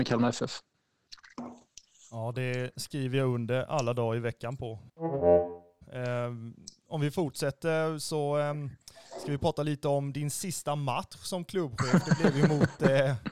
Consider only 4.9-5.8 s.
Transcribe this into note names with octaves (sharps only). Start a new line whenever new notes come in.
E3
C#3
F2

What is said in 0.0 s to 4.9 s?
Kalmar FF. Ja, det skriver jag under alla dagar i veckan på.